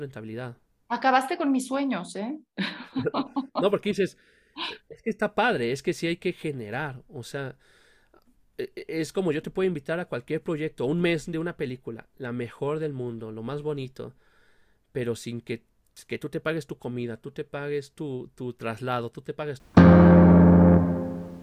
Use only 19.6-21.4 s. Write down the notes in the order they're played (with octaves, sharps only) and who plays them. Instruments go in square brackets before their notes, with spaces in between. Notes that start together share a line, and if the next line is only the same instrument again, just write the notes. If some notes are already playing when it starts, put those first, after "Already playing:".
[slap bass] F2 G#2 F3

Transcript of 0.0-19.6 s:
rentabilidad? Acabaste con mis sueños, ¿eh? no, porque dices, es que está padre, es que sí hay que generar, o sea, e, e, es como yo te puedo invitar a cualquier proyecto, un mes de una película, la mejor del mundo, lo más bonito, pero sin que que tú te pagues tu comida, tú te pagues tu, tu traslado, tú te pagues